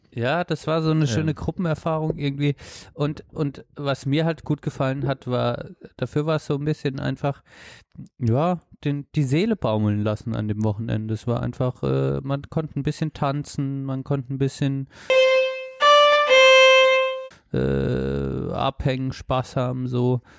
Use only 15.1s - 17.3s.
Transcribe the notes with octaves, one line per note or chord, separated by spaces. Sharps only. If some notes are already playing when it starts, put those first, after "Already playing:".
Already playing: C5
D5
C5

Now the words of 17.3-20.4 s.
äh, abhängen, Spaß haben, so.